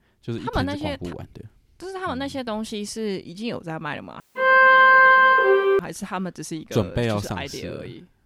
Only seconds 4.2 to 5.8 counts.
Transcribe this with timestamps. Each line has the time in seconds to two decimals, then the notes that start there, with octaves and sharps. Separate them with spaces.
4.39 C5
5.41 G4